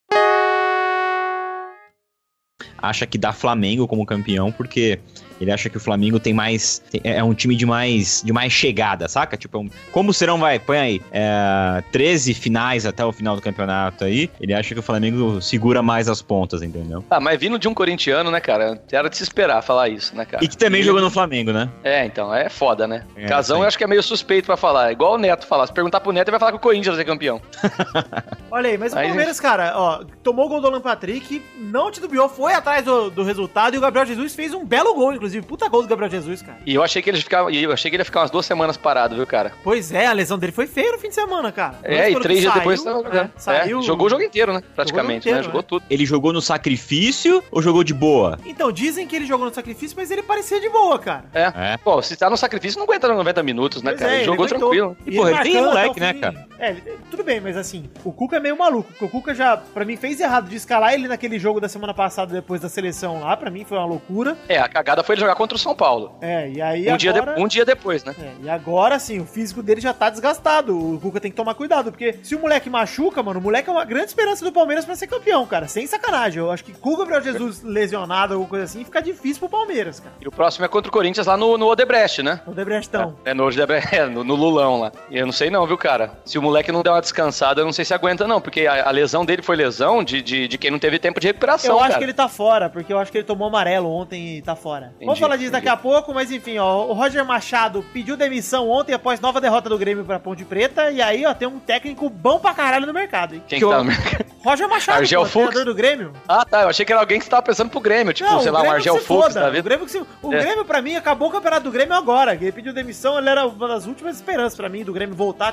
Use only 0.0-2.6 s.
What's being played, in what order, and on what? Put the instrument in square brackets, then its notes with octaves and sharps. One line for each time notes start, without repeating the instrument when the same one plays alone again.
[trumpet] F#4 [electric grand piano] G#4 D#5